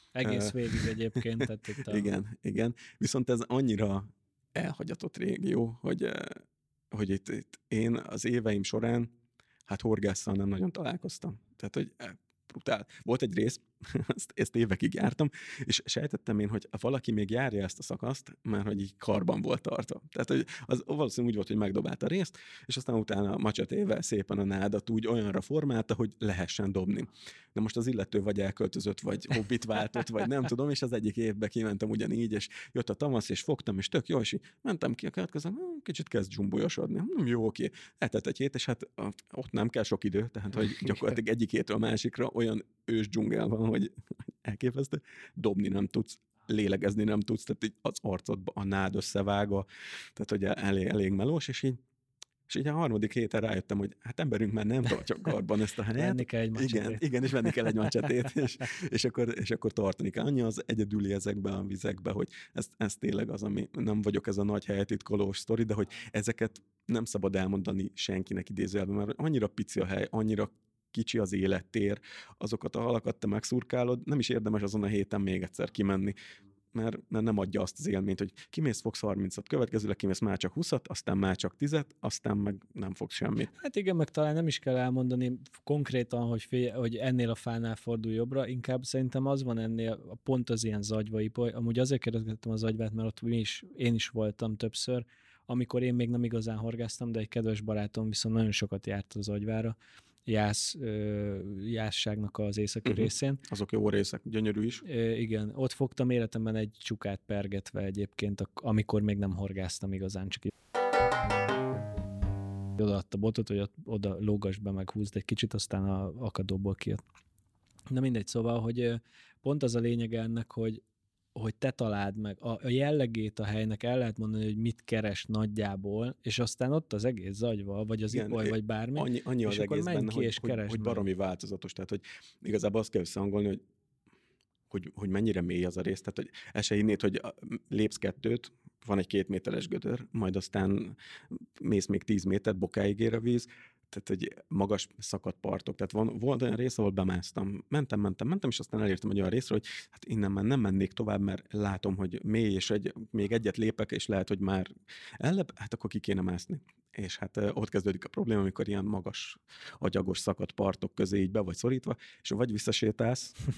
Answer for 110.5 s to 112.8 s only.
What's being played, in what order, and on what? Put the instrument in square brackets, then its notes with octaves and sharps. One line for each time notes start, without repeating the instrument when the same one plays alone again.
[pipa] G3 B3
G3 B3
[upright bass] B2
[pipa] G#3 C4
[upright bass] G#2
[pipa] G3 B3
[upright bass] C3 [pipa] G#3
[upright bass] G#2
G2
G2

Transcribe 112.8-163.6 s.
odaadta botot, hogy oda lógas be, meg húzd egy kicsit, aztán a akadóból kijött. Na mindegy, szóval, hogy pont az a lényeg ennek, hogy hogy te találd meg. A, a jellegét a helynek el lehet mondani, hogy mit keres nagyjából, és aztán ott az egész zagyva, vagy az Igen, ipoly, vagy bármi. Annyi, annyi az egész benne, ki hogy, hogy, hogy baromi meg. változatos. Tehát, hogy igazából azt kell összehangolni, hogy hogy, hogy mennyire mély az a rész. Tehát, hogy el se hinnéd, hogy lépsz kettőt, van egy két méteres gödör, majd aztán mész még tíz métert, bokáig ér a víz, tehát egy magas szakadt partok. Tehát van, volt olyan rész, ahol bemásztam. Mentem, mentem, mentem, és aztán elértem egy olyan részre, hogy hát innen már nem mennék tovább, mert látom, hogy mély, és egy, még egyet lépek, és lehet, hogy már ellep, hát akkor ki kéne mászni és hát ott kezdődik a probléma, amikor ilyen magas, agyagos szakadt partok közé így be vagy szorítva, és vagy visszasétálsz